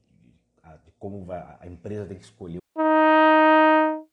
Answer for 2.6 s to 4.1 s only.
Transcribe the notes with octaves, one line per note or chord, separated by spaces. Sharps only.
D#4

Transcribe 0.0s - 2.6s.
de, de, como vai, a empresa tem que escolher